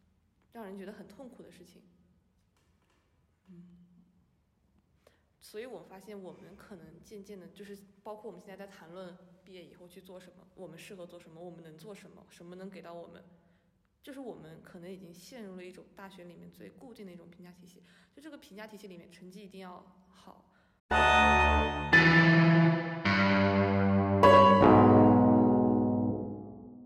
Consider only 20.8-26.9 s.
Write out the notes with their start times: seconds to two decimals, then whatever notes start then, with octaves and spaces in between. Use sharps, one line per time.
20.91 D2 D#5 F#5 A5 A#5
21.93 E3 F3 A6
23.05 G2
24.23 C#5 B5
24.61 B1 G#2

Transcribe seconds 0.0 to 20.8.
让人觉得很痛苦的事情。嗯。所以我发现，我们可能渐渐的，就是包括我们现在在谈论毕业以后去做什么，我们适合做什么，我们能做什么，什么能给到我们。就是我们可能已经陷入了一种大学里面最固定的一种评价体系，就这个评价体系里面，成绩一定要好，